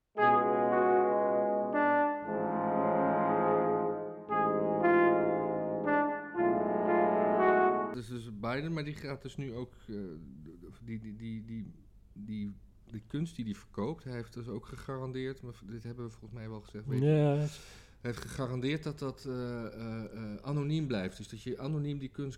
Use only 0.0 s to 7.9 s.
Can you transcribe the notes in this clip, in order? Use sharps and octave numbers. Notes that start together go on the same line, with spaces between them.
C#2 B2 G#3 G#4
F#4
D4
A1 G#2 F3 G#3
C#4
A1 G#2 G#3 G#4
F4
D4
B1 A2 G#3 F4
F4
F#4